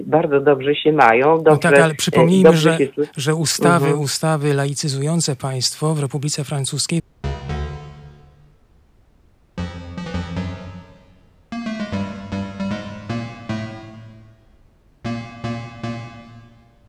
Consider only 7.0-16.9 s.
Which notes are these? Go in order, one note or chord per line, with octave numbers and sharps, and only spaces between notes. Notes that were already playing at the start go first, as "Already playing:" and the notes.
C#2 C#3
D2 D3
F2 F3
F3
E3
F2 F3
F#2 F#3
A#3
A3
G#3
G2 G3
G2 G3
G3
G#2 G#3
A#2 A#3
A2 A3
A#2 A#3
A#2 A#3
A#2 A#3